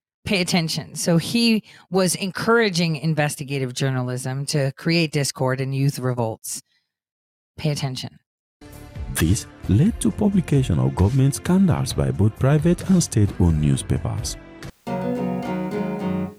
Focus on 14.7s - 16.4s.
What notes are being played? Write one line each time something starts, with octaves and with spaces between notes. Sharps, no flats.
D#2 C#3 F#3 A#3
B3
D#2 C#3 F#3
D#2 D#3 F#3 A#3
D#2 D#3 F#3 G#3
F#2 D#3 F#3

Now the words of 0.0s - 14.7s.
pay attention. So he was encouraging investigative journalism to create discord and youth revolts. Pay attention. This led to publication of government scandals by both private and state-owned newspapers.